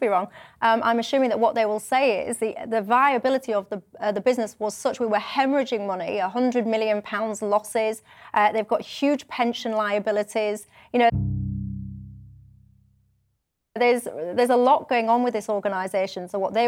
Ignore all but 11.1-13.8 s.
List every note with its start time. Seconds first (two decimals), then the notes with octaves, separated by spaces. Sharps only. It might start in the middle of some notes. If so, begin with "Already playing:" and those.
11.12 C2 G2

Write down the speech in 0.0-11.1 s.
be wrong. Um, I'm assuming that what they will say is the, the viability of the, uh, the business was such we were hemorrhaging money, 100 million pounds losses. Uh, they've got huge pension liabilities. You know,